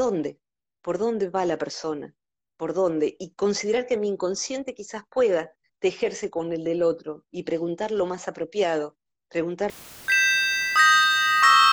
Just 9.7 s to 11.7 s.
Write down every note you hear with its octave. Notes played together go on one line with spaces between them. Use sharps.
G6 B6 E7
D#6 G6 A#6
C#6 E6 A#6